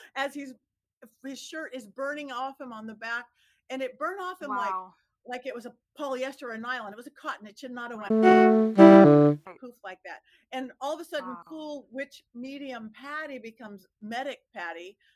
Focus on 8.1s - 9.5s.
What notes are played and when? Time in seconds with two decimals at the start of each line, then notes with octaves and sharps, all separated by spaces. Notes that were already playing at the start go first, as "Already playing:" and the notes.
Already playing: A3
8.23 F#4
8.78 G3 E4
9.05 D3